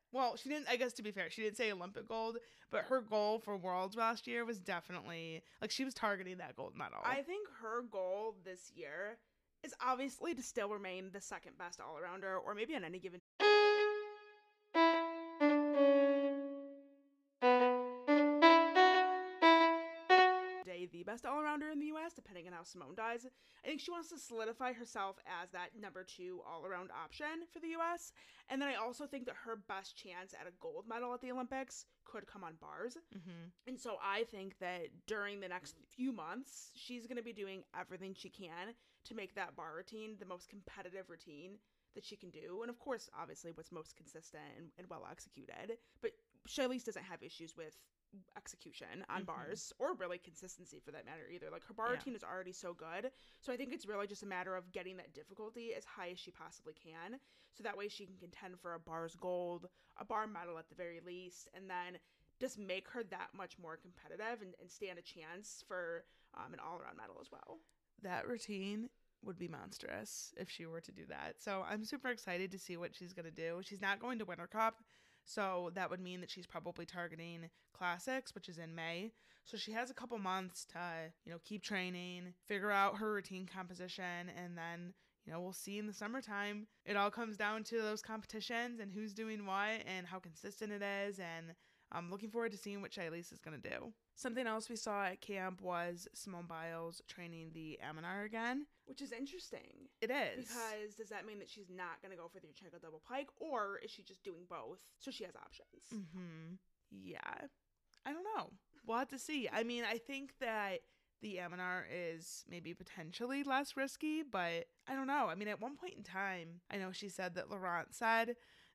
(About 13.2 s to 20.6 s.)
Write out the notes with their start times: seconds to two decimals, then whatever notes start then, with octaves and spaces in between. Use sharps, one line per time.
13.39 G#4
14.74 E4
15.40 D4
15.74 C#4
17.42 B3
18.07 D4
18.42 E4
18.75 F#4
19.42 E4
20.09 F#4